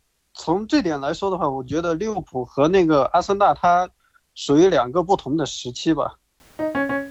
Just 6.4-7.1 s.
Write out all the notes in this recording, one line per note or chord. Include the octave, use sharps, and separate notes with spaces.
D#4
C#4
C#4